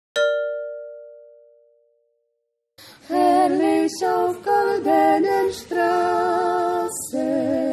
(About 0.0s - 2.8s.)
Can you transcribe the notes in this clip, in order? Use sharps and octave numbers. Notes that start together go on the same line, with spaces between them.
A#4 D5 F6